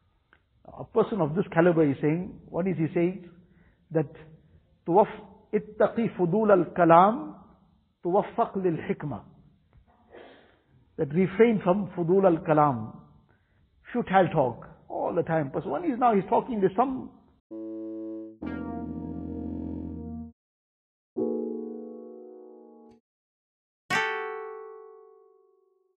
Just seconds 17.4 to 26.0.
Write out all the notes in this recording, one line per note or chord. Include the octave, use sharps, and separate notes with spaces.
A2
F1 E2 A#3
A#3 D#4 F#4 G#4 A4 B4
F#4 G4 A4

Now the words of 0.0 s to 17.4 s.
A person of this caliber is saying, what is he saying? That توف اتقي فضول الكلام توفق للحكمة that refrain from fudul al kalam futile talk all the time because one is now he's talking there's some